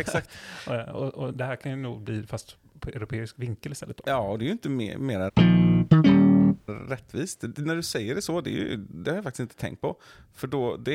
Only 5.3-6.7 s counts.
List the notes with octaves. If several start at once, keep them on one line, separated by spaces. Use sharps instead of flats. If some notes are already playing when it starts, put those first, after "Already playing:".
A#1 D#3 F3
D#3
D#1 G3 C#4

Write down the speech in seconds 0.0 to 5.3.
exakt. och, och, och det här kan ju nog bli fast europeisk vinkel istället. Då. Ja, och det är ju inte mer, mer